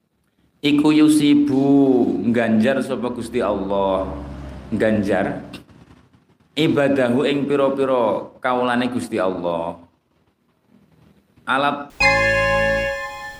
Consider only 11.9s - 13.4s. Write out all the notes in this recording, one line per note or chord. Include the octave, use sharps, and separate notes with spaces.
A1 C#5 G#5 C6 A6 C7 D#7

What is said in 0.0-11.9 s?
iku yusibu ganjar sapa Gusti Allah. Ganjar ibadahu ing pira-pira kawulane Gusti Allah. Alat